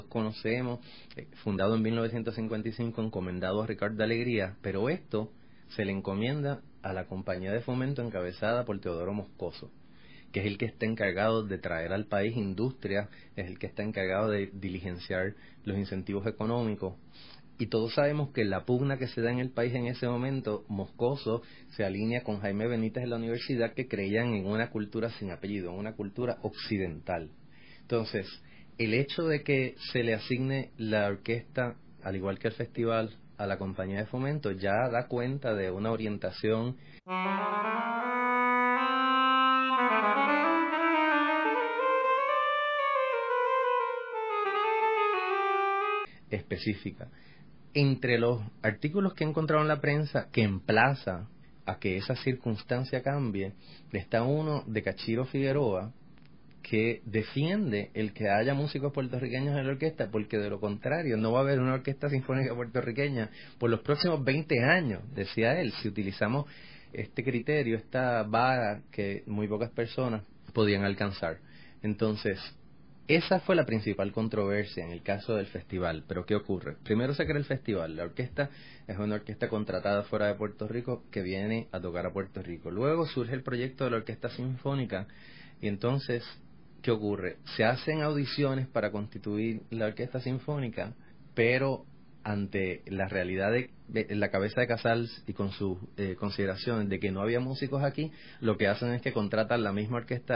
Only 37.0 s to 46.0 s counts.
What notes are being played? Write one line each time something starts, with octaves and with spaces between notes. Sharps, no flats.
F#3
G3
G#3
G#3
A3
A#3
B3
C4
C4
B3
A3
G#3
C#4
D4
E4
D#4
E4
D#4
D4
D#4
A4
B4
A#4
C5
C5
C#5
D5
C#5
C5
A#4
B4
C5
B4
A#4
A4
G#4
G4
G#4
A4
A4
G#4
F#4
G4
G#4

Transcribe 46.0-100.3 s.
específica entre los artículos que he encontrado en la prensa que emplaza a que esa circunstancia cambie, está uno de Cachiro Figueroa que defiende el que haya músicos puertorriqueños en la orquesta, porque de lo contrario no va a haber una orquesta sinfónica puertorriqueña por los próximos 20 años, decía él, si utilizamos este criterio, esta vara que muy pocas personas podían alcanzar. Entonces, esa fue la principal controversia en el caso del festival. Pero ¿qué ocurre? Primero se crea el festival. La orquesta es una orquesta contratada fuera de Puerto Rico que viene a tocar a Puerto Rico. Luego surge el proyecto de la Orquesta Sinfónica y entonces, ¿qué ocurre? Se hacen audiciones para constituir la Orquesta Sinfónica, pero ante la realidad de, la cabeza de Casals y con sus eh, consideraciones de que no había músicos aquí, lo que hacen es que contratan la misma orquesta